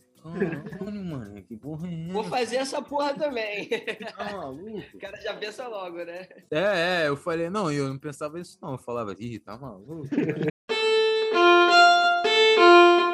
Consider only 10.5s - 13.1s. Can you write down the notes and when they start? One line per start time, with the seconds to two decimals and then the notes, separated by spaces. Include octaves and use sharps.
10.69 A4
11.33 F4
11.70 F5
12.24 A4
12.59 F4